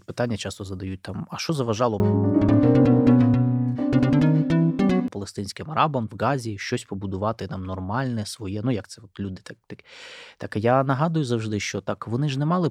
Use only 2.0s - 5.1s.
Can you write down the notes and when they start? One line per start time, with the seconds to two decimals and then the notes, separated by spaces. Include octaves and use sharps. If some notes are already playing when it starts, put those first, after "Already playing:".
Already playing: G#2 F#3 G#3
2.13 C#4
2.24 D4
2.34 C#4 D#4
2.41 G#2
2.48 A2 C4 D4
2.63 B2 A#3 C4
2.75 C3 B3 C#4
2.85 B2
2.92 A#3 C4
3.06 B2 B3 C#4
3.20 A#2
3.34 B2
3.78 C4 D4
3.92 C3 B3 C#4
4.03 C3
4.07 C4 D4
4.13 D3
4.21 D#3
4.50 E3
4.79 G3 B3 C#4
4.89 F#3